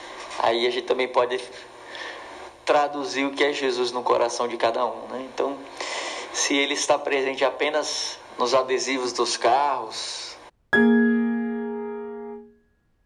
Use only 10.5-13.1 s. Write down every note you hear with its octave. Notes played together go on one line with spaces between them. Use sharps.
A#3 G#4 G#6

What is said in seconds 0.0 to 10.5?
Aí a gente também pode traduzir o que é Jesus no coração de cada um, né? Então, se ele está presente apenas nos adesivos dos carros,